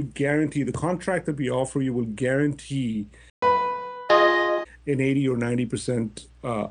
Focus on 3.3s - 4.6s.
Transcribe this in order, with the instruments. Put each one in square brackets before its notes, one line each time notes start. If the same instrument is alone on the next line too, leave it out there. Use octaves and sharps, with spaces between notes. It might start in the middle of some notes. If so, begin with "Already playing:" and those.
[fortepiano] B4
[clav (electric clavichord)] F4 G#4 [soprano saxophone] D#5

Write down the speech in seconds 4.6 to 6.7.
an 80 or 90% uh,